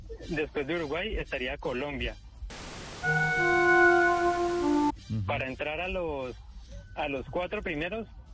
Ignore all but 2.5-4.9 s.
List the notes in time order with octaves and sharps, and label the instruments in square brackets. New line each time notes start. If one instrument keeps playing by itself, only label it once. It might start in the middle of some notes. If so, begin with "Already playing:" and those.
[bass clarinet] D#3 [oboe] F#5
[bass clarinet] F4
D4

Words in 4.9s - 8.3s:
Para entrar a los, a los cuatro primeros